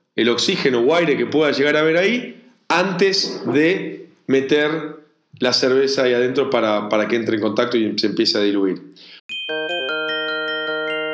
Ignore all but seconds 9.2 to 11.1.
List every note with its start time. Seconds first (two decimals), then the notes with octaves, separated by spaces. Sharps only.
9.29 D#7 G7
9.49 D#3 G6
9.69 F3 D#7 G7
9.80 C3
9.89 D#3 F6
10.08 A#6 G7
10.28 F6
10.48 A#6 G7
10.67 D#3 F6
10.88 C7 F7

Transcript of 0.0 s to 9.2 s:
el oxígeno o aire que pueda llegar a haber ahí antes de meter la cerveza ahí adentro para, para que entre en contacto y se empiece a diluir.